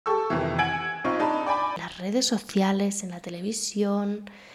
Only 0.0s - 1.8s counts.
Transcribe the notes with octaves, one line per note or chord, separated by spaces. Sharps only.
G4 A4 C#6 E6
F2 C3 D#3 E3
F#5 G#5 E6 G#6 D7 F#7
B1 C4 D#4 F4 C#6
D4 D#4 A5 B5
D5 G5 G#5 B5 D6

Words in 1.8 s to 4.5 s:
las redes sociales, en la televisión,